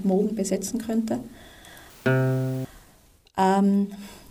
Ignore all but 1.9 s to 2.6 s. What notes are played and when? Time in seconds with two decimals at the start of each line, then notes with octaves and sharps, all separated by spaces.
2.06 C3